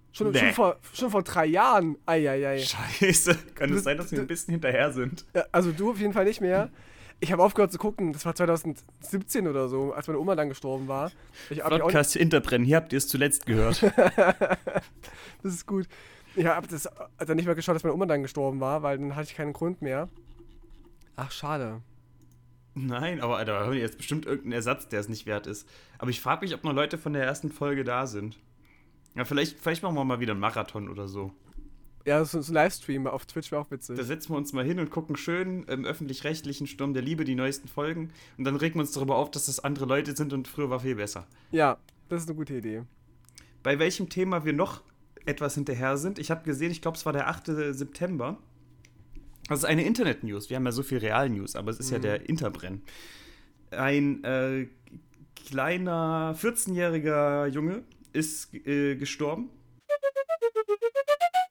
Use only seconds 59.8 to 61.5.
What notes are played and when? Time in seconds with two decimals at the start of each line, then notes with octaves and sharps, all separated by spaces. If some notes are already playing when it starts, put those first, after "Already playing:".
59.90 D5
60.03 C#5
60.16 C#5
60.29 E5
60.42 A#4
60.55 A4
60.68 G#4
60.82 A#4
60.95 C#5
61.08 D5
61.21 F5
61.34 F#5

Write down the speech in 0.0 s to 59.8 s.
Schon, Nee. schon, vor, schon vor drei Jahren. Eieiei. Scheiße. Kann Du- es sein, dass wir ein bisschen hinterher sind? Ja, Also du auf jeden Fall nicht mehr. Ich habe aufgehört zu gucken, das war 2017 oder so, als meine Oma dann gestorben war. Ich, Podcast Interbrennen, hier habt ihr es zuletzt gehört. das ist gut. Ich habe das dann nicht mehr geschaut, dass meine Oma dann gestorben war, weil dann hatte ich keinen Grund mehr. Ach, schade. Nein, aber da haben wir jetzt bestimmt irgendeinen Ersatz, der es nicht wert ist. Aber ich frage mich, ob noch Leute von der ersten Folge da sind. Ja, vielleicht, vielleicht machen wir mal wieder einen Marathon oder so. Ja, so, so ein Livestream auf Twitch wäre auch witzig. Da setzen wir uns mal hin und gucken schön im öffentlich-rechtlichen Sturm der Liebe die neuesten Folgen. Und dann regen wir uns darüber auf, dass das andere Leute sind und früher war viel besser. ja, das ist eine gute Idee. Bei welchem Thema wir noch etwas hinterher sind, ich habe gesehen, ich glaube, es war der 8. September. Das ist eine Internet-News. Wir haben ja so viel Real-News, aber es ist ja der Interbrenn. Ein äh, kleiner 14-jähriger Junge ist äh, gestorben